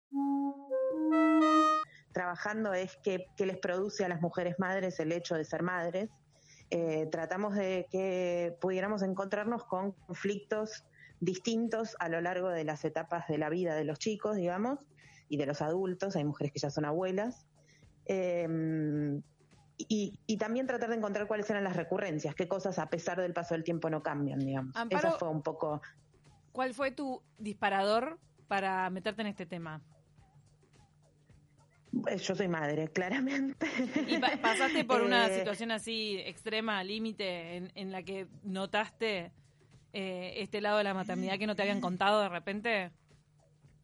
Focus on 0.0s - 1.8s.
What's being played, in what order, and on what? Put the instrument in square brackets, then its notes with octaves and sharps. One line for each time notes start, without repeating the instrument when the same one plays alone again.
[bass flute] C#4
C5
D#4
[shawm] E5
D#5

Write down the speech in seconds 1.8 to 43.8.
trabajando es que, les produce a las mujeres madres el hecho de ser madres. Eh, tratamos de que pudiéramos encontrarnos con conflictos distintos a lo largo de las etapas de la vida de los chicos, digamos, y de los adultos, hay mujeres que ya son abuelas. Em, y, también tratar de encontrar cuáles eran las recurrencias, qué cosas a pesar del paso del tiempo no cambian, digamos. Eso fue un poco... ¿Cuál fue tu disparador para meterte en este tema? Eh, yo soy madre, claramente. ¿Y pasaste por una eh, situación así extrema, límite, en, en, la que notaste eh, este lado de la maternidad que no te habían contado de repente?